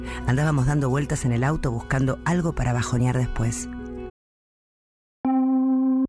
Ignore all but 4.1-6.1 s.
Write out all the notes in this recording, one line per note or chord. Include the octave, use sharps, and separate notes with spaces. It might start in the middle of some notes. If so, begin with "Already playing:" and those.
C4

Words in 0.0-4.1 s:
Andábamos dando vueltas en el auto buscando algo para bajonear después.